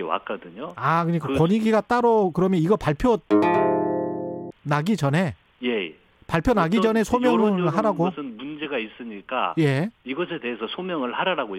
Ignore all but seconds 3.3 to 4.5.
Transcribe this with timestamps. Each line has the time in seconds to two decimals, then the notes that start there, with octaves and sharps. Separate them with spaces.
3.31 G#2
3.42 F3
3.54 C3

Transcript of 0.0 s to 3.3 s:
왔거든요. 아, 그러니까 그- 권익위가 따로 그러면 이거 발표